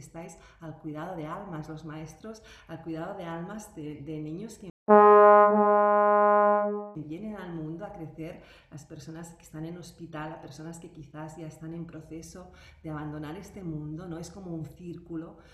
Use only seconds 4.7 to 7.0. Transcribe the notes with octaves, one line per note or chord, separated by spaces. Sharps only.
G#3
G#3